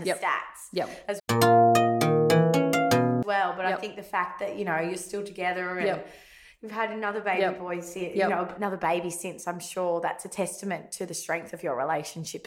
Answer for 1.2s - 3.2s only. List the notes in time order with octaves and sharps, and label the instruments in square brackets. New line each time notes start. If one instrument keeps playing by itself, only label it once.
[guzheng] A#2
F4
D#5
D#3
E3
C#4
F5
B2